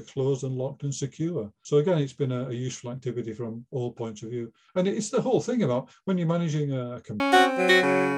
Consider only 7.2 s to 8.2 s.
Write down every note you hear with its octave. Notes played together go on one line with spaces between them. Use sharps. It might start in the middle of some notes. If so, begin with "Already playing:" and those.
Already playing: C#4
C4 F#4
F#3
F#4
C#3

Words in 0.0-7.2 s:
are closed and locked and secure. So again, it's been a, a, useful activity from all points of view. And it's the whole thing about when you're managing a